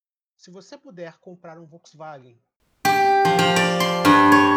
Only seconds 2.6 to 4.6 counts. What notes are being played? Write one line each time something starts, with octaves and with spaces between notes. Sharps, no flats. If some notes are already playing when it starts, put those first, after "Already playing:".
G4
F3
F3
D5
C6
G2
C#5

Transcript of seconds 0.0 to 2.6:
Se você puder comprar um Volkswagen,